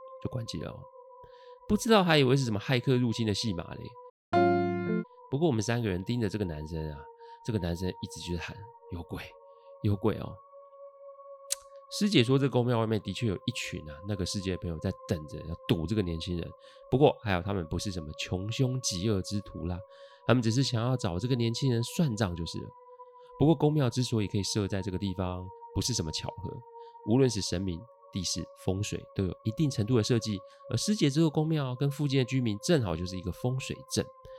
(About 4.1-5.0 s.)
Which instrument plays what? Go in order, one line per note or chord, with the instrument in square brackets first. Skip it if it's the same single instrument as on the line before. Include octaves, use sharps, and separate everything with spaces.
[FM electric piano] G#2 F#3 C#4 [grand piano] F4
[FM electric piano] F3 A3